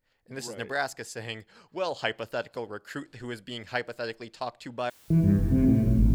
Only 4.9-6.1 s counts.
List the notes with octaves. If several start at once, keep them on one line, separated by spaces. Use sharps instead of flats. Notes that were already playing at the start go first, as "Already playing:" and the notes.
E3
G2
F1
C3
A2
A#1
G#1